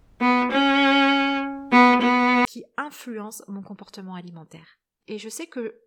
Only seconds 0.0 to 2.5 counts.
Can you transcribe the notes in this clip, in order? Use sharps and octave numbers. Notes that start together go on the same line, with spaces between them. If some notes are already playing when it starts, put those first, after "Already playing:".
B3
C#4
B3
B3